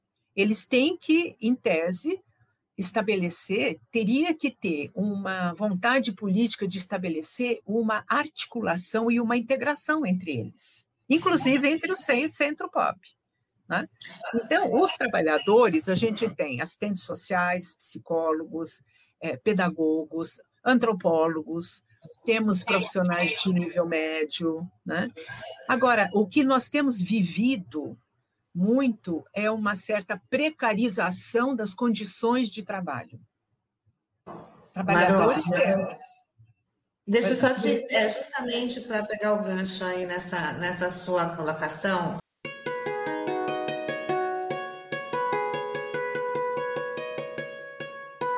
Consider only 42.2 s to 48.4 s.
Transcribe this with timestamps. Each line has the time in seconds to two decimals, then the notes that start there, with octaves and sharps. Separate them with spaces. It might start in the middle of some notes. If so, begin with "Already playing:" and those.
42.45 C#5
42.66 B4
42.86 G#4
43.06 D#4
43.27 F#4
43.48 D#5
43.68 D#5
43.88 C#5
44.09 F#4
44.50 C#5
44.92 C#5
45.13 B4
45.32 G#4
45.54 C#5
45.75 C#5
45.94 B4
46.15 B4
46.35 B4
46.57 C#5
46.76 C#5
46.97 D#5
47.18 C#5
47.38 C#5
47.80 C#5
48.21 B4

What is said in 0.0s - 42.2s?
eles têm que, em tese, estabelecer, teria que ter uma vontade política de estabelecer uma articulação e uma integração entre eles, inclusive entre os seis centro-pop. Né? Então, os trabalhadores, a gente tem assistentes sociais, psicólogos, é, pedagogos, antropólogos, temos profissionais de nível médio. Né? Agora, o que nós temos vivido muito é uma certa precarização das condições de trabalho. Trabalhadores temos. Deixa eu só te, é, justamente para pegar o gancho aí nessa, nessa sua colocação